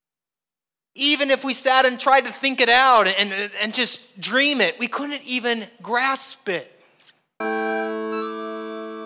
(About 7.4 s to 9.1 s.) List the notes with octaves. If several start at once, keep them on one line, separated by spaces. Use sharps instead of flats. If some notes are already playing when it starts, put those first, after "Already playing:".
Already playing: A3 E4 G5
E6
D6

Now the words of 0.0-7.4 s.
even if we sat and tried to think it out and, and just dream it, we couldn't even grasp it.